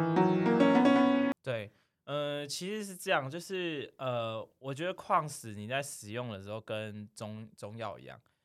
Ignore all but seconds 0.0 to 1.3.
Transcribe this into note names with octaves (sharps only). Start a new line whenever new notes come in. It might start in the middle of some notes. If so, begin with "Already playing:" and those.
Already playing: D#3 E3
F#3
A#3
C#4
B3
C#4
B3